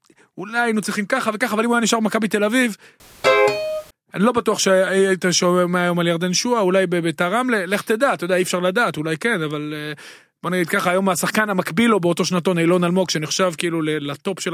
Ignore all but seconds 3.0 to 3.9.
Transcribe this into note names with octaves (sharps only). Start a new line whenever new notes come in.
E4 G#4 C5
D#5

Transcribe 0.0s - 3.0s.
אולי היינו צריכים ככה וככה, אבל אם הוא היה נשאר במכבי תל אביב,